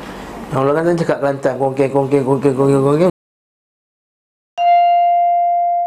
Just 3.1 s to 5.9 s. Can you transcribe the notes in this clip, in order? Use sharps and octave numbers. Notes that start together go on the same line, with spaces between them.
F5